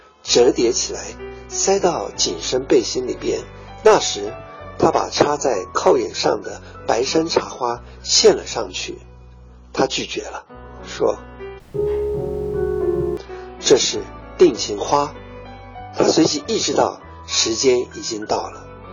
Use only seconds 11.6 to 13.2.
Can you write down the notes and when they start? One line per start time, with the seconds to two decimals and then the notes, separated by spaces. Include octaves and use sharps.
11.74 C#2 G#4
12.14 C#3 F#3
12.53 C#2 F#4
12.81 F4
12.94 C#3 F#3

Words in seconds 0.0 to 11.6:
折叠起来，塞到紧身背心里边。那时，他把插在扣眼上的白山茶花献了上去。他拒绝了，说